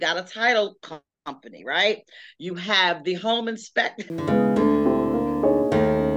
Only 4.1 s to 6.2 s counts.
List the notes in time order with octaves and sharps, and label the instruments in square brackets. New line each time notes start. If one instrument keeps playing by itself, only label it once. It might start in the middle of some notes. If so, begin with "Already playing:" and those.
Already playing: [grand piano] E3
[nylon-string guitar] D3
[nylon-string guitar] C#3 [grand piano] G#3 B3
[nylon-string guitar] D2 D3 [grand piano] A3
[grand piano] C4 E4 G4
A#3
D#4 G#4 C#5
[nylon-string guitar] D#2 D#3 [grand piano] A3
[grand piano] C#4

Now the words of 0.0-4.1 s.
got a title company, right? You have the home inspector,